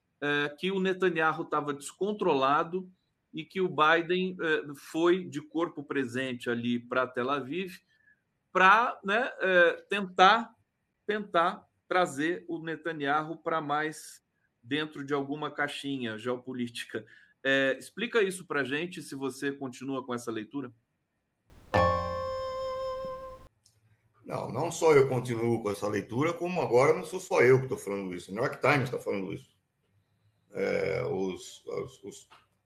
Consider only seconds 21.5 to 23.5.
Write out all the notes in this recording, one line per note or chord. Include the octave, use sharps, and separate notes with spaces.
F2 G#2 C5 D5 C#6